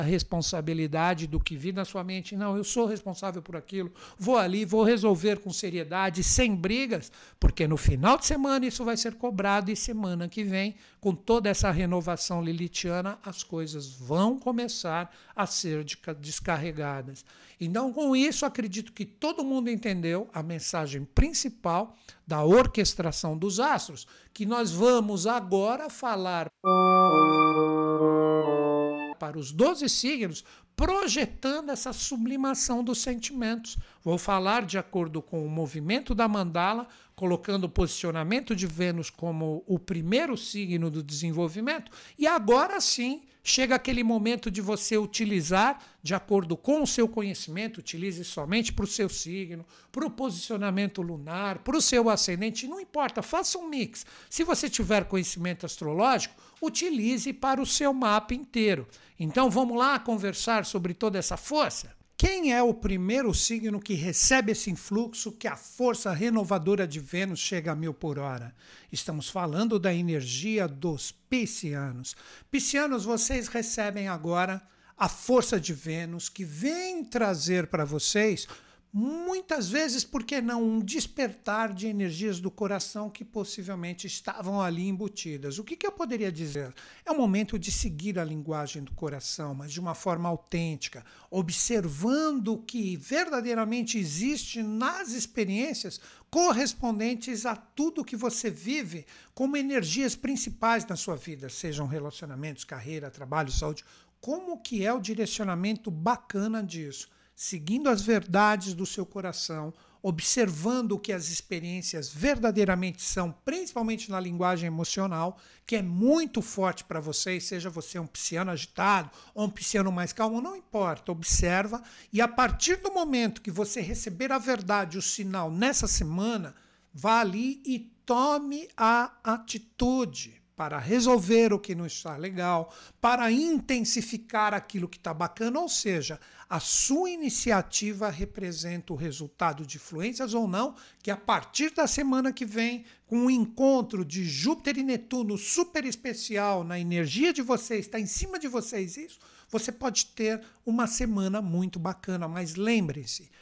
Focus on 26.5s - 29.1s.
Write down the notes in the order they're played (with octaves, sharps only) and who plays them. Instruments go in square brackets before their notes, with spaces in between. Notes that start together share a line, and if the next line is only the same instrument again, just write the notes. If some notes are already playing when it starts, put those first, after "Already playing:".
[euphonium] F#3 [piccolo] D6
[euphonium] D#3
[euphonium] D#3 [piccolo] D6
[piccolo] D6
[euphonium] D#3 [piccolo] C6
[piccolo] B5
[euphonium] D3 [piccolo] A5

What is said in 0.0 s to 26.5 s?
responsabilidade do que vi na sua mente. Não, eu sou responsável por aquilo, vou ali, vou resolver com seriedade, sem brigas, porque no final de semana isso vai ser cobrado e semana que vem, com toda essa renovação lilitiana, as coisas vão começar a ser descarregadas. Então, com isso, acredito que todo mundo entendeu a mensagem principal da orquestração dos astros, que nós vamos agora falar